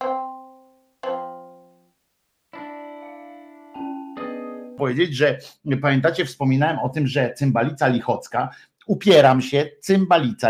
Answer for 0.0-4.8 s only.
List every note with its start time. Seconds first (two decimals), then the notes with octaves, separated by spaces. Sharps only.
0.01 C4
1.03 F3 C4
2.53 D4 E4 D5
3.02 F5
3.74 C#4 G5 A5
4.17 B3 G#4 B4 D5 D#5